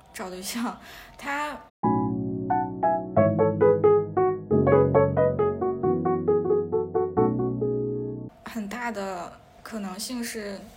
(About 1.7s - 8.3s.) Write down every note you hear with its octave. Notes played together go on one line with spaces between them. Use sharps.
B1 A2 F#3 C#4 G#5 B5
F#5 A5
E5 G#5
G#1 G#2 E3 C#5 E5
A4 C#5
G#4 B4
G#4
F#4
F#1 F#2 C#3 G#3 C#4 G#4
C#5
G#4 B4
A4 C#5
B4 D#5
G#4
F#4
F#2 E3 B3 F#4
F#4
G#4
F#4
G#4
F#4 A4
F#4 A4
B1 B2 A3 C#4 F#4 A4
F#4
G#4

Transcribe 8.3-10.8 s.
很大的可能性是，